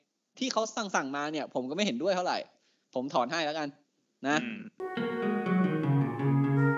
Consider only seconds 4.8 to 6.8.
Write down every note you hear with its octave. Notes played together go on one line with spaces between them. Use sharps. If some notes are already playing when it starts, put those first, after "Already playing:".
Already playing: F#4
A#3
G#3
F#3
D#3
C#3
A#2
C#3 G#4
C#3
A#4